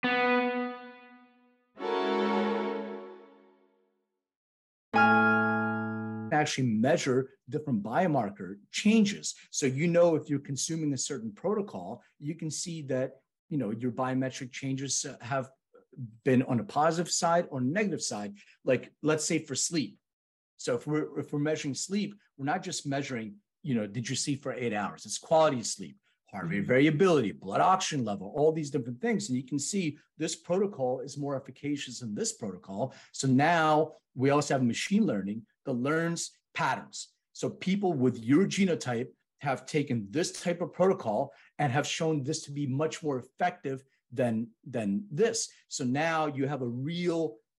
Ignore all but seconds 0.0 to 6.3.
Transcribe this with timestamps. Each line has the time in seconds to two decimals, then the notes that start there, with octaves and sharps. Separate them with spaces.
0.04 B3
1.78 G#3 C#4 E4 F#4 A4 A#4
4.93 A2 G#5 F6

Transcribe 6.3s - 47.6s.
actually measure different biomarker changes. So you know if you're consuming a certain protocol you can see that you know your biometric changes uh, have been on a positive side or negative side. Like let's say for sleep. So if we're if we're measuring sleep we're not just measuring you know did you sleep for eight hours? It's quality of sleep heart rate variability blood oxygen level all these different things. And you can see this protocol is more efficacious than this protocol. So now we also have machine learning that learns patterns. So people with your genotype have taken this type of protocol and have shown this to be much more effective than than this. So now you have a real